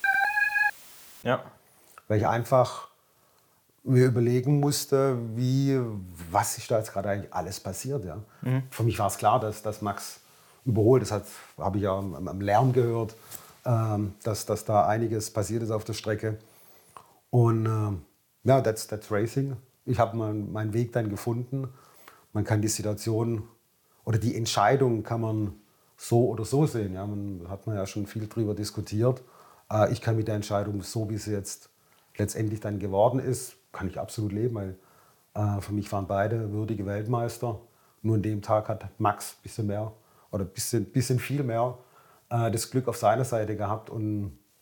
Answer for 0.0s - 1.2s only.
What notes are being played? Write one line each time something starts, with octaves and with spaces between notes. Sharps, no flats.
G5
G5
G#5